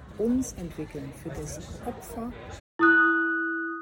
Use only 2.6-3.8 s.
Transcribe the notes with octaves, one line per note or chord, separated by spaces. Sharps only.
E4 D#6 F#6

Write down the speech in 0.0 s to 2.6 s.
uns entwickeln, für das Opfer